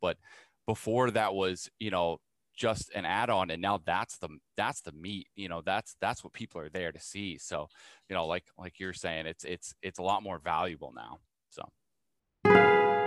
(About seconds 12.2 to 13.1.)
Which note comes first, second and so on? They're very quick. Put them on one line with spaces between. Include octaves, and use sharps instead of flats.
G#4 B4 F5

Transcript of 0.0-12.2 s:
But before that was you know just an add-on and now that's the that's the meat you know that's that's what people are there to see. So you know like like you're saying it's it's it's a lot more valuable now